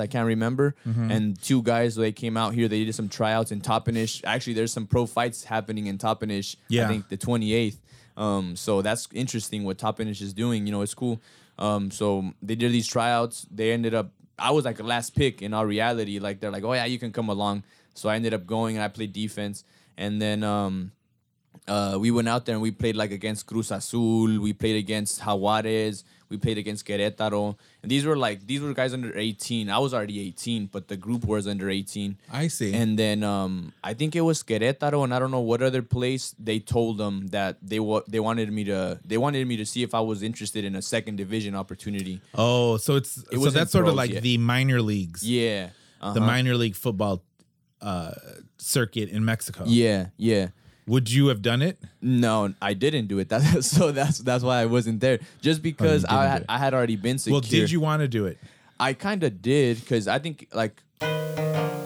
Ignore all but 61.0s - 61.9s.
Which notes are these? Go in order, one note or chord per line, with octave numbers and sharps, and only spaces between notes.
D#3 B4 C5
D#3
D3 F3 A#3